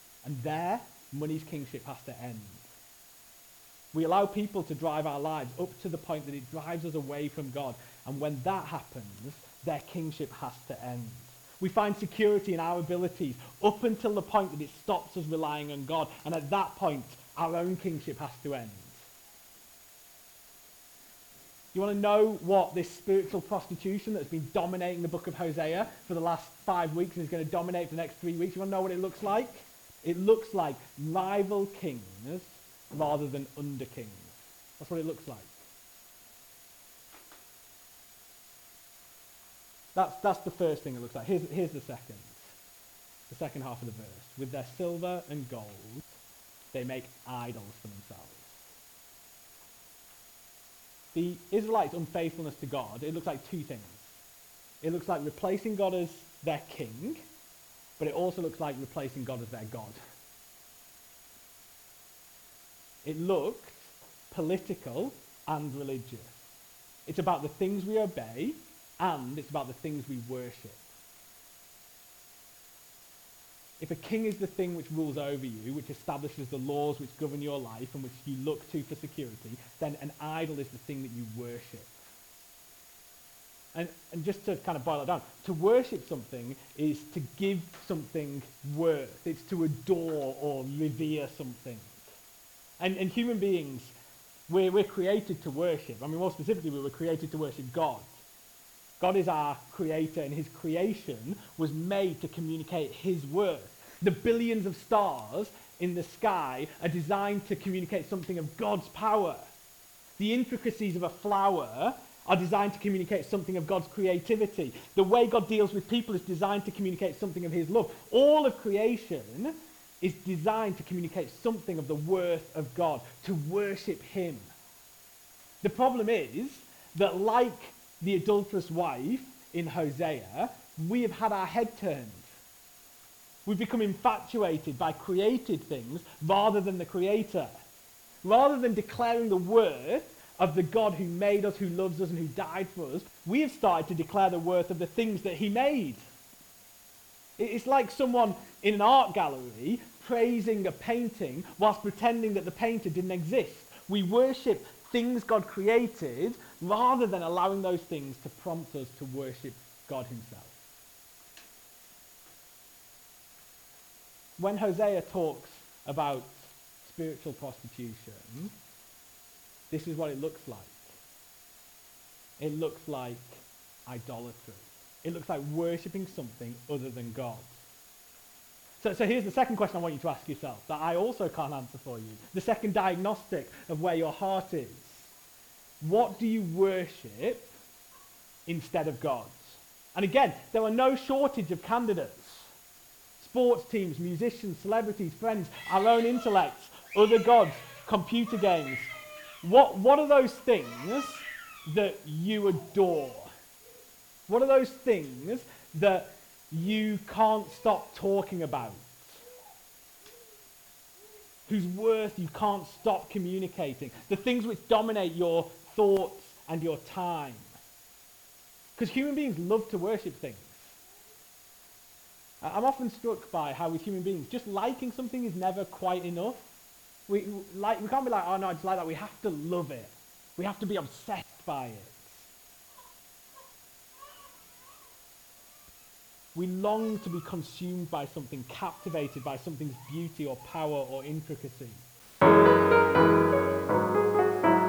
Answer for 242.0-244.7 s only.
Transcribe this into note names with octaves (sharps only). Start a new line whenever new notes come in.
F#2 E3 G#3 C#5
B4
A#4
F#2 E3 G#3 B4
C#5
G#2 F#3 B4
G#4
G#4
F#4
G#2 F#3 E4